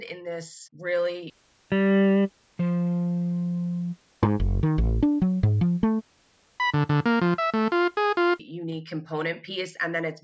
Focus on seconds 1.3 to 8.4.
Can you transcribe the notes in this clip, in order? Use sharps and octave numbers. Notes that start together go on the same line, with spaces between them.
G3
F3 C5
G#2
F#1
D#3
A1
D4
F#3
G#2
F3
A3
B5
D3
D3
A#3
F3
E5
A3
F4
G#4
F4